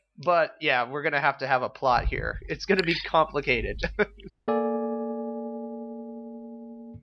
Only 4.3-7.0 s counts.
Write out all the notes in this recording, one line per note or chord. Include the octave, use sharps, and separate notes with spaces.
A#3 A4 D5 G#5